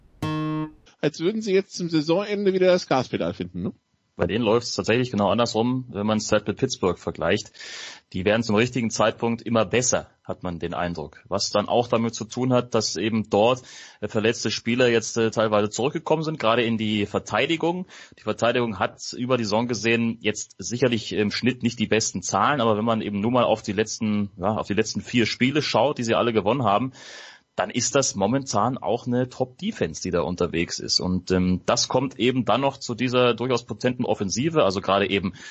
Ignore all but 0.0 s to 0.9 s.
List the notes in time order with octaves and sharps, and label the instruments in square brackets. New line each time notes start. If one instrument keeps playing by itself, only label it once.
[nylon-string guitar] D#3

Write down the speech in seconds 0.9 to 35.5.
als würden sie jetzt zum Saisonende wieder das Gaspedal finden. Ne? Bei denen läuft es tatsächlich genau andersrum, wenn man es halt mit Pittsburgh vergleicht. Die werden zum richtigen Zeitpunkt immer besser, hat man den Eindruck. Was dann auch damit zu tun hat, dass eben dort äh, verletzte Spieler jetzt äh, teilweise zurückgekommen sind, gerade in die Verteidigung. Die Verteidigung hat über die Saison gesehen jetzt sicherlich im Schnitt nicht die besten Zahlen, aber wenn man eben nur mal auf die letzten, ja, auf die letzten vier Spiele schaut, die sie alle gewonnen haben, dann ist das momentan auch eine Top-Defense, die da unterwegs ist. Und ähm, das kommt eben dann noch zu dieser durchaus potenten Offensive, also gerade eben